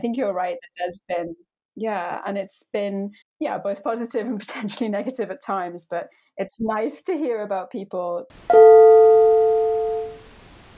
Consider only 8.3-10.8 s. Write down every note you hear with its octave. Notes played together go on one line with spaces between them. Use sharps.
A4 F5